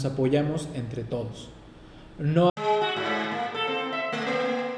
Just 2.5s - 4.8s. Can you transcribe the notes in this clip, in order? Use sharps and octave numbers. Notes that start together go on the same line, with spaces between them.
G#3
F#4
G#2
A#3
A4
C4
E5
A3
A#3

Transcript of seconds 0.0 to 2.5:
apoyamos entre todos. No va